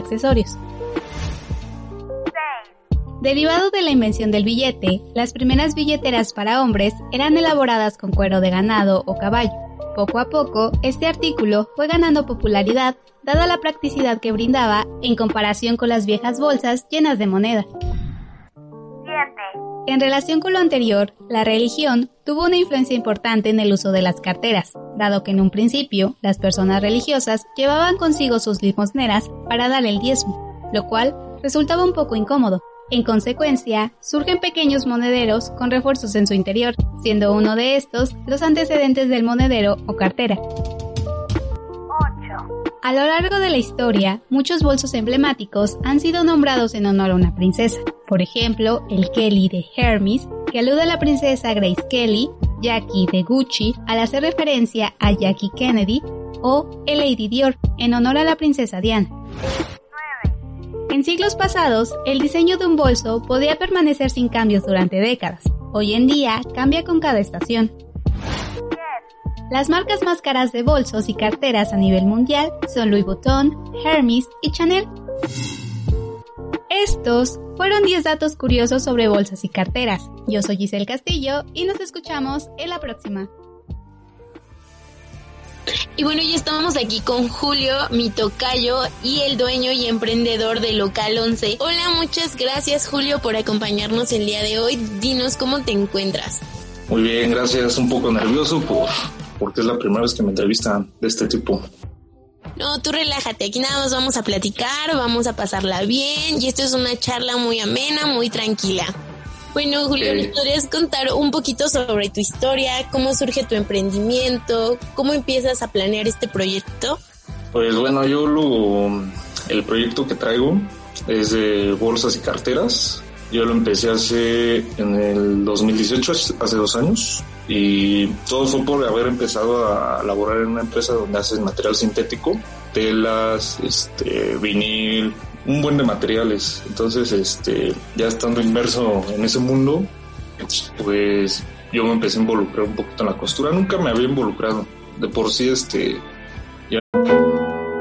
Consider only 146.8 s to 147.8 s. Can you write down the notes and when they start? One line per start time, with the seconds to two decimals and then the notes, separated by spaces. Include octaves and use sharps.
146.94 A#3 B4
147.09 E2 B4